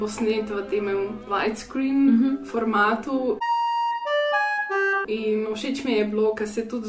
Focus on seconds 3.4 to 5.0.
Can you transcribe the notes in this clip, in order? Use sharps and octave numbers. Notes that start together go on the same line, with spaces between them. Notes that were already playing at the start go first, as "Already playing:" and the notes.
A#5
D5
G#5
G4